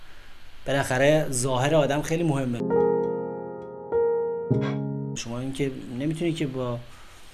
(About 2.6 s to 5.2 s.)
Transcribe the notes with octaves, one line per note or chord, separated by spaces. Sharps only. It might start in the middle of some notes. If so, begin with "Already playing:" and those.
Already playing: C3 F3 G#3
A#4
G#4
A#4
C#3 G#3